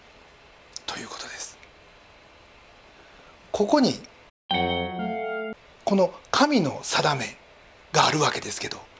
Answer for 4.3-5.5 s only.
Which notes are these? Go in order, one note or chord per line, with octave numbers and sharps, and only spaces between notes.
F2 F#3 F#5 G5
A3 F5